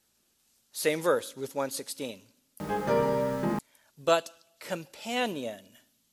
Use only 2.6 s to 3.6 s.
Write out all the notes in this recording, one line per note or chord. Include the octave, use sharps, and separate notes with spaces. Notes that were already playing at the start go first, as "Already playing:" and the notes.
Already playing: G2 D#3 G#3
G#4 C5
C3 G3 A#4 D5
F3 G#3